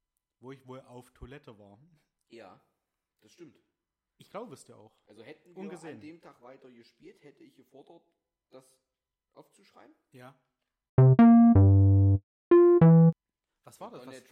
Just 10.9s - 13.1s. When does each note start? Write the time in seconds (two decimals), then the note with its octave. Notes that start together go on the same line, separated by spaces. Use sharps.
10.98 C3
11.19 A#3
11.55 G2
12.51 F4
12.81 E3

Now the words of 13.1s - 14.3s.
Was war das? Donald